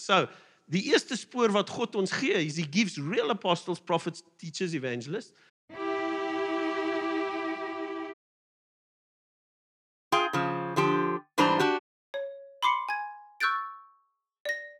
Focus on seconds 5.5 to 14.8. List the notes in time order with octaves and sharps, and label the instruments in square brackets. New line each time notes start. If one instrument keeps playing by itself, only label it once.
[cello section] E4 G4
[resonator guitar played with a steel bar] F4 G#4 F5 G5
C#3 F3
D3 F3 G4
G#2 E3 G3 D4 C5 A#5
D4 F#4 G4
[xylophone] C#5
B5 C6 D6 C7 C#7
G#5 G#6
C#6 E6 F#6 G6 A6 D7
D5 A#6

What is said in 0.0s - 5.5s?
So, die eerste spoor wat God ons gee, is he gives real apostles, prophets, teachers, evangelists,